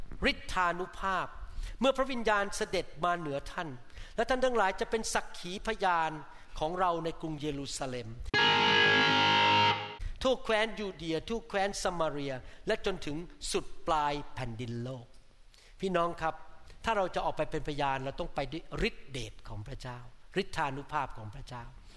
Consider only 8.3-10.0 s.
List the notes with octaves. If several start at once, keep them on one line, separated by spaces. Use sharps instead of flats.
G#4 A#4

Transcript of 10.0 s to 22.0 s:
ทั่วแคว้นยูเดีย ทั่วแคว้นสมาเรียและจนถึงสุดปลายแผ่นดินโลกพี่น้องครับถ้าเราจะออกไปเป็นพยานเราต้องไปด้วยฤทธิเดชของพระเจ้าฤทธานุภาพของพระเจ้า